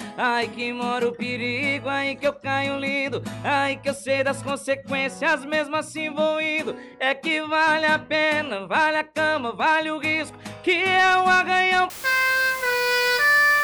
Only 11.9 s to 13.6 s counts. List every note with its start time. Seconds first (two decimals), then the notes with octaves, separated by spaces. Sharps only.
12.04 C5
12.62 B4
13.19 D5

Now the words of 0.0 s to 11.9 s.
Ai que mora o perigo, ai que eu caio lindo, ai que eu sei das consequências, mesmo assim vou indo. É que vale a pena, vale a cama, vale o risco, que é um arranhão